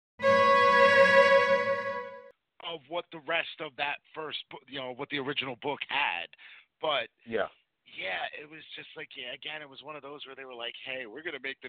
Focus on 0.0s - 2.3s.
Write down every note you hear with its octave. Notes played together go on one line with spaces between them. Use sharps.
B4 C#5